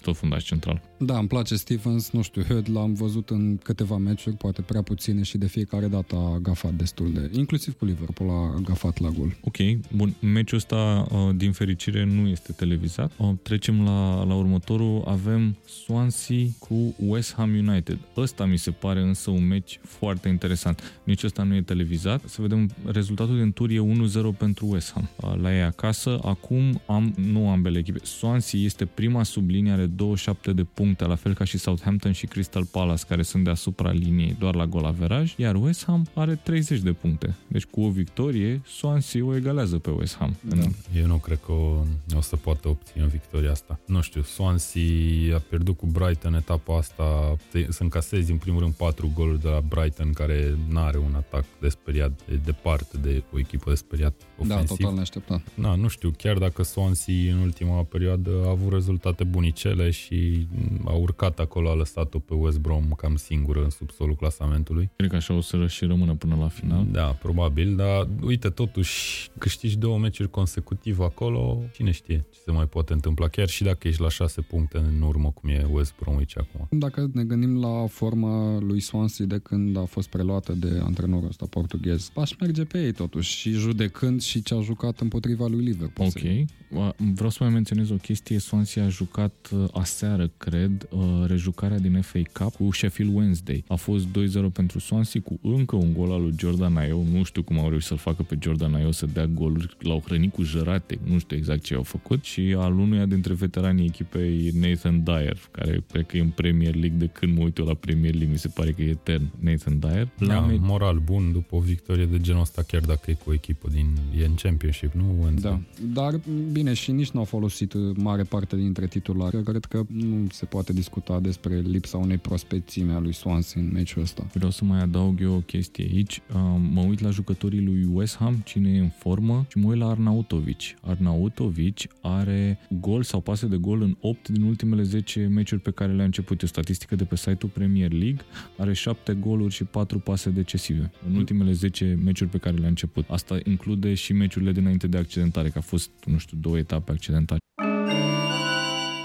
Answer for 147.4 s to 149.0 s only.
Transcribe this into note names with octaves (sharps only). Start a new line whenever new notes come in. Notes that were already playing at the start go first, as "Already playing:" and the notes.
G#3 C#4 D4 G#4
D3 D#4 E4 C#5 F7
C4 F#6